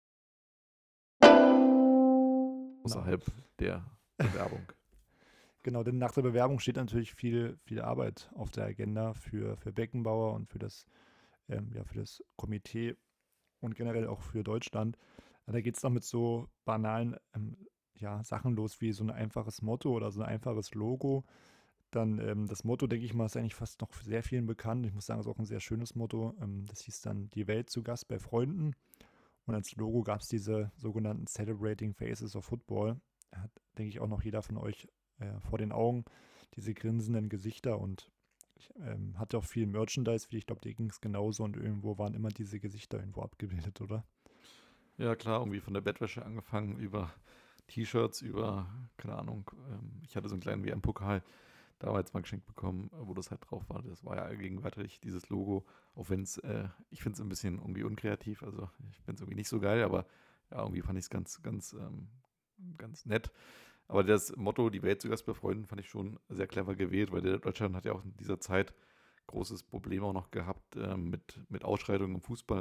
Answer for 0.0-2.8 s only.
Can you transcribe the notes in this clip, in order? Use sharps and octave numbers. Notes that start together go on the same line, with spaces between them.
C4 D4 E4 B4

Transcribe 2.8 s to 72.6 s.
außerhalb der Bewerbung. Genau, denn nach der Bewerbung steht natürlich viel, viel Arbeit auf der Agenda für, für Beckenbauer und für das, ähm, ja, für das Komitee und generell auch für Deutschland. Da geht es noch mit so banalen ähm, ja, Sachen los wie so ein einfaches Motto oder so ein einfaches Logo. Dann ähm, das Motto, denke ich mal, ist eigentlich fast noch sehr vielen bekannt. Ich muss sagen, es ist auch ein sehr schönes Motto. Ähm, das hieß dann Die Welt zu Gast bei Freunden. Und als Logo gab es diese sogenannten Celebrating Faces of Football. Hat, denke ich, auch noch jeder von euch äh, vor den Augen, diese grinsenden Gesichter und ich ähm, hatte auch viel Merchandise, wie ich glaube, dir ging es genauso und irgendwo waren immer diese Gesichter irgendwo abgebildet, oder? Ja, klar, irgendwie von der Bettwäsche angefangen, über T-Shirts, über, keine Ahnung, ähm, ich hatte so einen kleinen WM-Pokal damals mal geschenkt bekommen, wo das halt drauf war. Das war ja allgegenwärtig, dieses Logo, auch wenn es, äh, ich finde es ein bisschen irgendwie unkreativ, also ich finde es irgendwie nicht so geil, aber ja, irgendwie fand ich es ganz, ganz, ähm, ganz nett. Aber das Motto, die Welt zu Gast bei Freunden, fand ich schon sehr clever gewählt, weil Deutschland hat ja auch in dieser Zeit großes Problem auch noch gehabt ähm, mit, mit Ausschreitungen im Fußball.